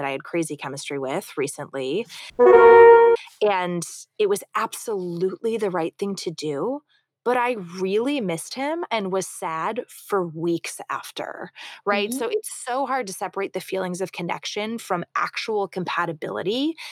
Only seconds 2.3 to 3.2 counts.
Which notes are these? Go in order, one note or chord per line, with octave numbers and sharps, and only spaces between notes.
B3
F#4
A#4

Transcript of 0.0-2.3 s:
that I had crazy chemistry with recently.